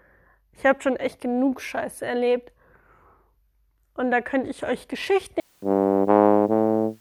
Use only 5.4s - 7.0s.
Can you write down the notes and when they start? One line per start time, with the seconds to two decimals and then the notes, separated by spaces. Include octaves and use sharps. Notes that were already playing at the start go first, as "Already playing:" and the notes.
5.65 G2
6.07 G#2
6.49 A2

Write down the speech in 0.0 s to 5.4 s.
Ich habe schon echt genug Scheiße erlebt. Und da könnte ich euch Geschichten